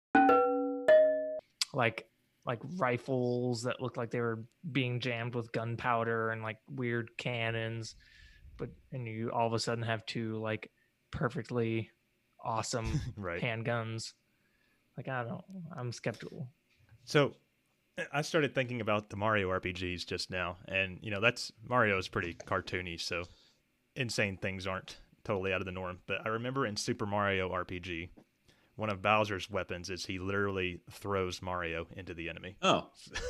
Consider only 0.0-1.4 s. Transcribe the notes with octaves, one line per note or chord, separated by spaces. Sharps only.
C#4
B4
D#5